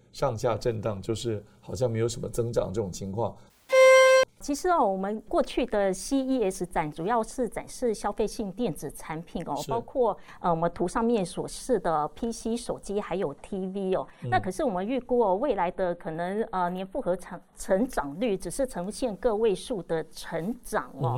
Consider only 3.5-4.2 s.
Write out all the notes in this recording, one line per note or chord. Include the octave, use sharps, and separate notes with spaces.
C5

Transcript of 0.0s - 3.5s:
上下震荡，就是好像没有什么增长这种情况。